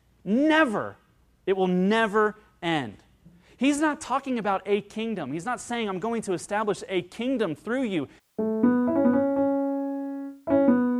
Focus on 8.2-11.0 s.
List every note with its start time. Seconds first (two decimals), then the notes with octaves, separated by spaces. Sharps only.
8.38 A3
8.63 B3
8.87 E4
8.95 C#4
9.05 B3
9.13 C#4
9.36 C#4
10.47 E4
10.50 C#4
10.68 B3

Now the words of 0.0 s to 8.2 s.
Never. It will never end. He's not talking about a kingdom. He's not saying, I'm going to establish a kingdom through you.